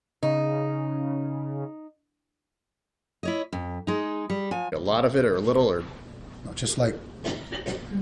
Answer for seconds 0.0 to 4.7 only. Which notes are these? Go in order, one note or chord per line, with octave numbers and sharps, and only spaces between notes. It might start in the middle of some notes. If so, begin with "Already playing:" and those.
C#3 D#4
E4 C#5 D#5
F2
G#3 D#4
G3
F3 G#5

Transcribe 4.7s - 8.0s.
A lot of it, or a little, or no, just like